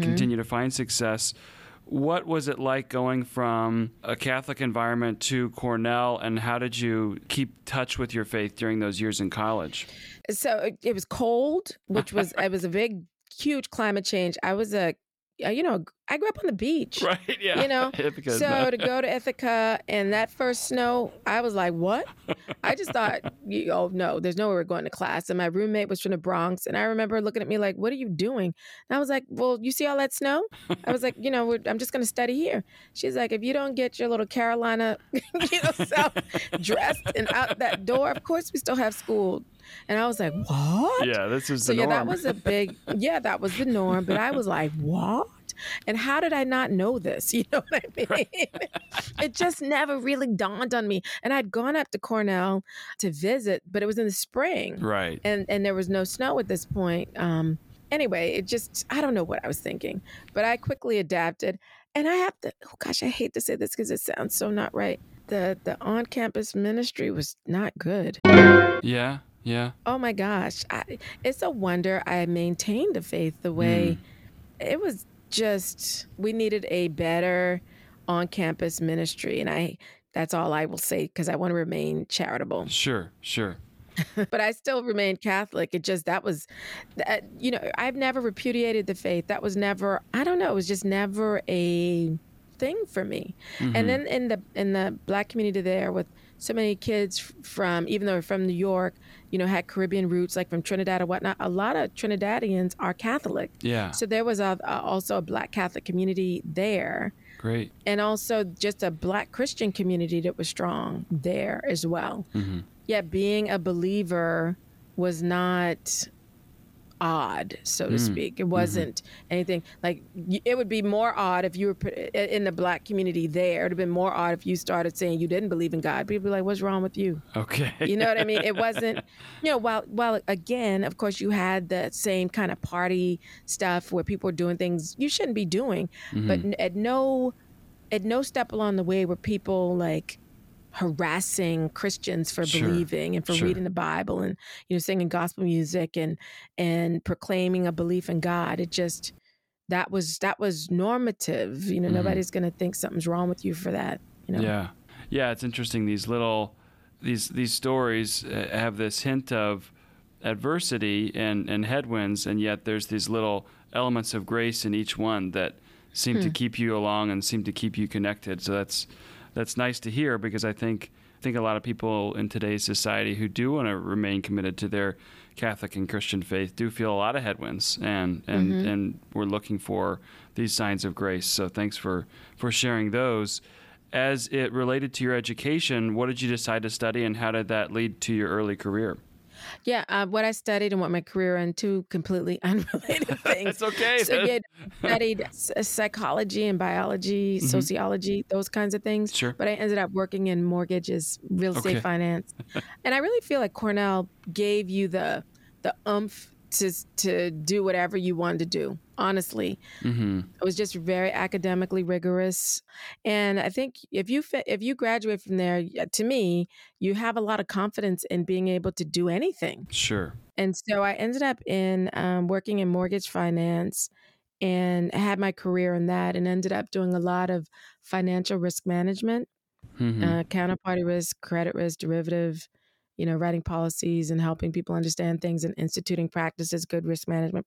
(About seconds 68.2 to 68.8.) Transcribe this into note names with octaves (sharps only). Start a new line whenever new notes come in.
F4 F#4 C5 D#5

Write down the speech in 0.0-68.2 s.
continue to find success. What was it like going from a Catholic environment to Cornell, and how did you keep touch with your faith during those years in college? so it, it was cold, which was it was a big, huge climate change. I was a, Uh, you know, I grew up on the beach. Right. Yeah. You know, so not- to go to Ithaca and that first snow, I was like, "What?" I just thought, "Oh no, there's no way we're going to class." And my roommate was from the Bronx, and I remember looking at me like, "What are you doing?" And I was like, "Well, you see all that snow?" I was like, "You know, we're, I'm just going to study here." She's like, "If you don't get your little Carolina, you know, self dressed and out that door, of course we still have school." And I was like, "What?" yeah, this is So yeah, norm. that was a big yeah, that was the norm. But I was like, what? And how did I not know this? You know what I mean? it just never really dawned on me. And I'd gone up to Cornell to visit, but it was in the spring, right. and and there was no snow at this point. Um, anyway, it just I don't know what I was thinking, but I quickly adapted. And I have to. Oh gosh, I hate to say this because it sounds so not right. The the on campus ministry was not good.